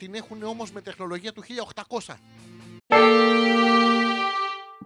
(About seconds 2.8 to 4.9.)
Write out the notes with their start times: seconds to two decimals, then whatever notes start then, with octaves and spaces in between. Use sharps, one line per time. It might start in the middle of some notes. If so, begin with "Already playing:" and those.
2.92 A#3 G4 A4 D5 C7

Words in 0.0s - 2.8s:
την έχουν όμως με τεχνολογία του 1800.